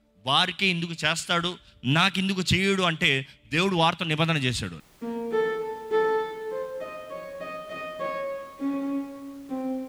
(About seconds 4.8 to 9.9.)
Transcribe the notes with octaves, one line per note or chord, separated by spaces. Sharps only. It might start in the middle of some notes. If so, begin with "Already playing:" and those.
A#3
A4
A4
C5
D#5
C#5
D#5
D#5
C#5
C#4
C4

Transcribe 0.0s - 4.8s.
వారికే ఎందుకు చేస్తాడు? నాకు ఎందుకు చేయడు అంటే దేవుడు వారితో నిబంధన చేశాడు.